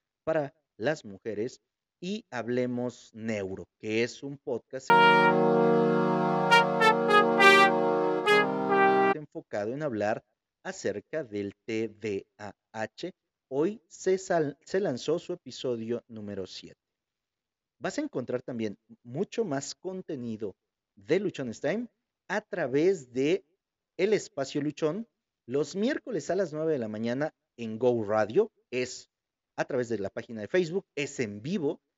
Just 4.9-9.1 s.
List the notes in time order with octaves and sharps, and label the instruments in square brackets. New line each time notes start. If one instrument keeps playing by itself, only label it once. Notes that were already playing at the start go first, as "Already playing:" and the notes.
Already playing: [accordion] D#3 F#3 A#3 [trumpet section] A#4
[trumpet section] A#4
A4
G#4
G4
[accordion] C3 D#3 G3 [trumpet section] G#4
[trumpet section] G4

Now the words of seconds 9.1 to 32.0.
enfocado en hablar acerca del TDAH. Hoy se, se lanzó su episodio número 7. Vas a encontrar también mucho más contenido de Luchón Time a través de El Espacio Luchón los miércoles a las 9 de la mañana en Go Radio. Es a través de la página de Facebook, es en vivo,